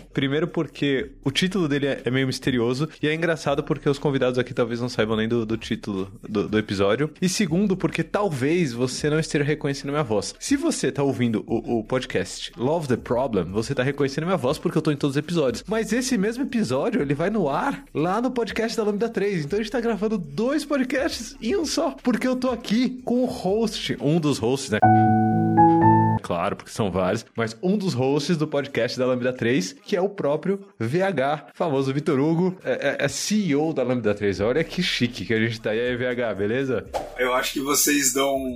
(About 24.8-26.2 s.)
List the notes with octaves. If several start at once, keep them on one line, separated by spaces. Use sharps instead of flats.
A2 F#5
A2
E3
E3 G#5
A2 A5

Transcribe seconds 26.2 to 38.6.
Claro, porque são vários, mas um dos hosts do podcast da Lambda 3, que é o próprio VH, famoso Vitor Hugo, é, é, é CEO da Lambda 3. Olha que chique que a gente tá. E aí, VH, beleza? Eu acho que vocês dão